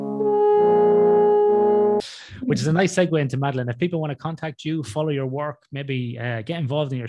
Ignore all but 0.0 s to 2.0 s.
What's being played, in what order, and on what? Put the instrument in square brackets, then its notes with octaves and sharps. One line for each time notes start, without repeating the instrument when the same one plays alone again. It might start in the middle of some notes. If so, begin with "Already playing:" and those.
Already playing: [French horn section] C#3 G#3
G#4
A#2 F3 G#3
A#2 G#3